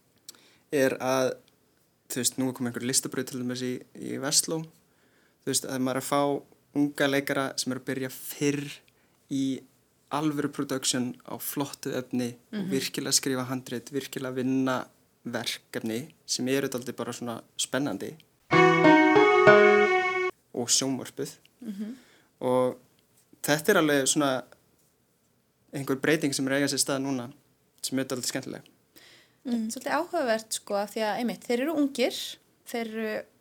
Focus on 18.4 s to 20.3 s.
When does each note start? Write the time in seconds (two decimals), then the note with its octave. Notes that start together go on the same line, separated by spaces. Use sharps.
18.52 E3 F#4
18.84 D#4 F#4
19.16 G#4
19.47 G#3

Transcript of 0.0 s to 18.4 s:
er að, þú veist, nú er komið einhver listabröð til dæmis í, í Vestló. Þú veist, að maður er að fá unga leikara sem eru að byrja fyrr í alvöru production á flottu efni og virkilega skrifa handrit, virkilega vinna verkefni sem eru þetta bara svona spennandi